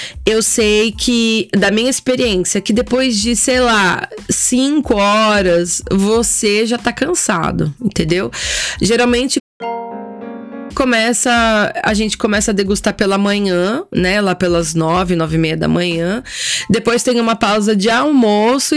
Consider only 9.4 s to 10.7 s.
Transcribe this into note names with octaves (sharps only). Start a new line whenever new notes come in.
G3 A#3 A#4 F5 A#5
G#3 C4
A#3 C#4
A#3 C#4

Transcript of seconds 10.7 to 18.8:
começa, a gente começa a degustar pela manhã, né? Lá pelas nove, nove e meia da manhã. Depois tem uma pausa de almoço